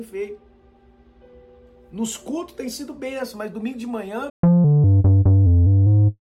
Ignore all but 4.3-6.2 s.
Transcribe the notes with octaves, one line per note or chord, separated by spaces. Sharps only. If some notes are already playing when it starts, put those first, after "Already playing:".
F3
D3
G2
G2
G2
F2
G2
G#2